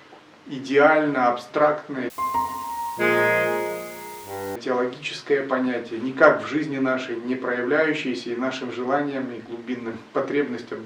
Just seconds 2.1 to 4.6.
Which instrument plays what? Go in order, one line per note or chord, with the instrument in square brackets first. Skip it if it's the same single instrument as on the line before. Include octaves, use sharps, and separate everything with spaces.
[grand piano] C6
A#5
[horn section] A#2 F3 G#3
G2